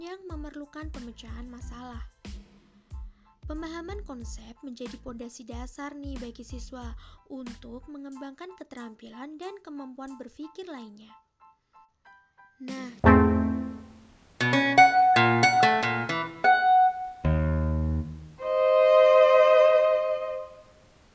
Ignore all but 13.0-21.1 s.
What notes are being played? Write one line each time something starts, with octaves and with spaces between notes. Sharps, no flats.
E2 G#2 A3 C4
B2
C#4
F#5
A#2
F#5
A3
A#2
E3
F#5
D#2
C5 D#5